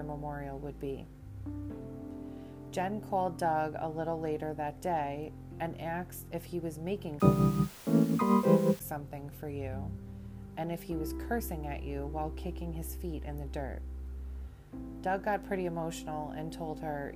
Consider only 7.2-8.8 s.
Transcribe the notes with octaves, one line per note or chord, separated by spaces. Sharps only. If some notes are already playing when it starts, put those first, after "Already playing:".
C2 D3 E3 G3 D#6
E3 A3 A#3 C#4
G3 A#3 B5 C6 D#6
E3 G3 G#3 G4 B4 C5